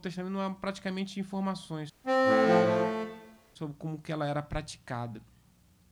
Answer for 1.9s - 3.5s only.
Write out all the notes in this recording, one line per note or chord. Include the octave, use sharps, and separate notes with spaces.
C4
A2
F3
A3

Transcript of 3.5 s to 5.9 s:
sobre como que ela era praticada.